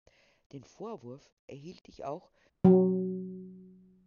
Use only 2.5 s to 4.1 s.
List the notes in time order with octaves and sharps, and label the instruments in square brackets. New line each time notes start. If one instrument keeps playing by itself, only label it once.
[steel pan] F#3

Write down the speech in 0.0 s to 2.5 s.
Den Vorwurf erhielt ich auch